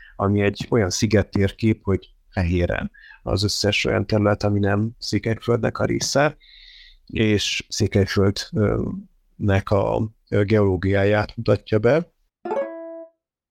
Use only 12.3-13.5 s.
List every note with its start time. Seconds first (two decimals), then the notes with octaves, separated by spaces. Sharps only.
12.45 F4
12.51 A4
12.56 C#5
12.61 E4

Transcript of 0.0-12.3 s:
ami egy olyan sziget térkép, hogy fehéren az összes olyan terület, ami nem Székelyföldnek a része, és Székelyföldnek a geológiáját mutatja be,